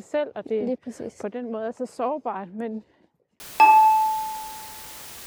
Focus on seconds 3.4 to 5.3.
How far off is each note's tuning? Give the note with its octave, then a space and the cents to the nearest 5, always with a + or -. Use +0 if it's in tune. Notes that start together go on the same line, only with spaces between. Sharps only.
A5 -15